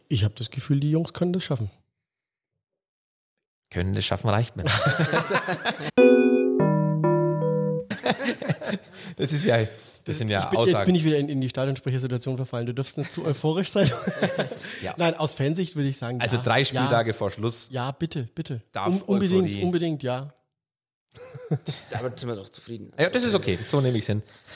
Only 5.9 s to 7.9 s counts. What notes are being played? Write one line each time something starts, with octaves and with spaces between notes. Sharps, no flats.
B3 C4 F#4 G#4 B4
D#3 G3
G3 F4
B4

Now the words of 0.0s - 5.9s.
Ich habe das Gefühl, die Jungs können das schaffen. Können das schaffen, reicht mir.